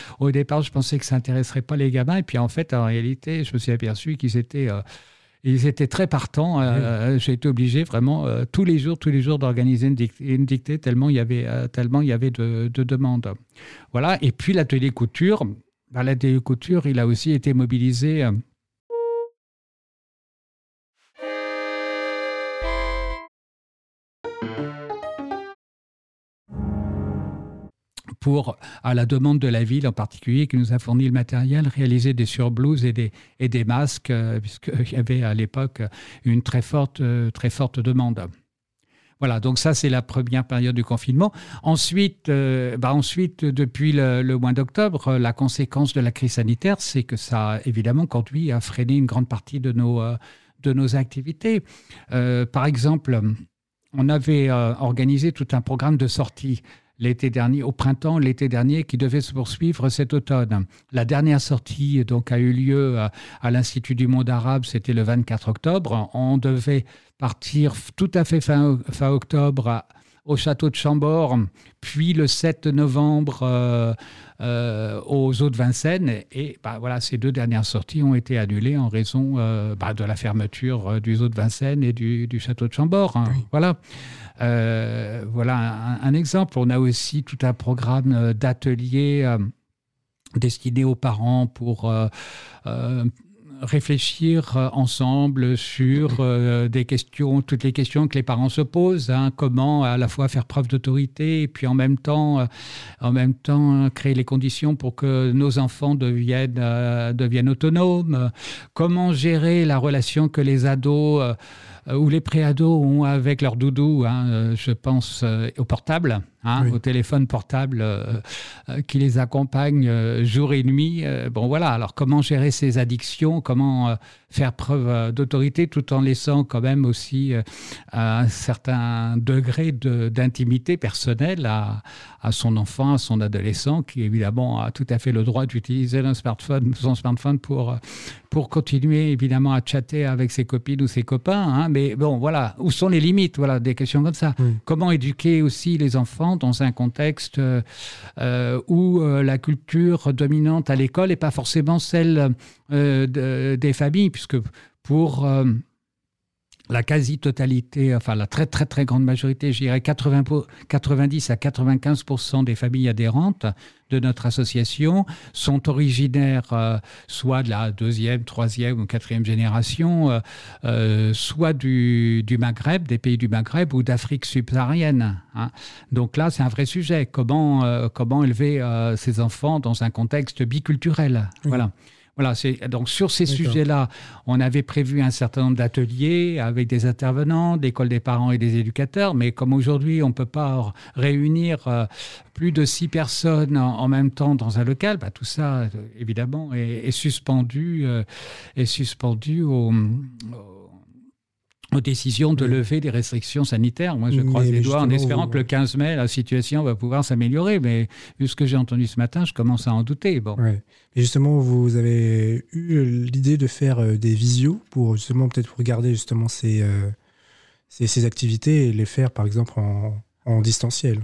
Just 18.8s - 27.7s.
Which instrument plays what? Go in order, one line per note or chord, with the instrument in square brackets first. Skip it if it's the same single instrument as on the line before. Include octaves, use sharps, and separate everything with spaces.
[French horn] A#4
[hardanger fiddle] D#4 [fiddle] G#4 D5 [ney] C5
[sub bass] F#1 [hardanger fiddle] E4 C6
[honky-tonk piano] A#4
A2
D3
G#4
D#5
C#4
G4
[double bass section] F#1 C#2 F#2 D#3 G3 G#3